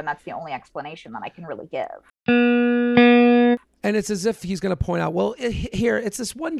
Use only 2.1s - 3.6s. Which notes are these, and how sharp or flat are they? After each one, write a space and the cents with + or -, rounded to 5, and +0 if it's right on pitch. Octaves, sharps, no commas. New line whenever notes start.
B3 -40
B3 -40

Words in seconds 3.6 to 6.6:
And it's as if he's going to point out, well, i here, it's this one